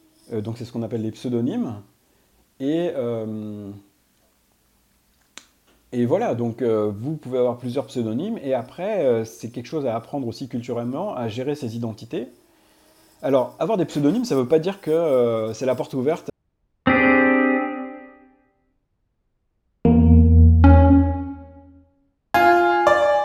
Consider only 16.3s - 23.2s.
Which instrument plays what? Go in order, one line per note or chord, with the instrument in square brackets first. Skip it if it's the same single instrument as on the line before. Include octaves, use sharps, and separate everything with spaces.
[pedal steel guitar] C4 D4 G4 G#4
[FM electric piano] E2 A#3
[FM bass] C#4
[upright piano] F4 [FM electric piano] G#5
[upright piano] D5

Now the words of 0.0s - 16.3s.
donc c'est ce qu'on appelle les pseudonymes. Et et voilà, donc euh, vous pouvez avoir plusieurs pseudonymes, et après, euh, c'est quelque chose à apprendre aussi culturellement, à gérer ses identités. Alors, avoir des pseudonymes, ça ne veut pas dire que euh, c'est la porte ouverte